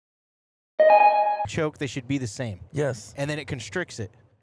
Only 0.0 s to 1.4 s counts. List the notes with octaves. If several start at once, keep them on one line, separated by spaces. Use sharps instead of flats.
D#5
G#5
G#5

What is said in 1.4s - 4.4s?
choke, they should be the same. Yes. And then it constricts it.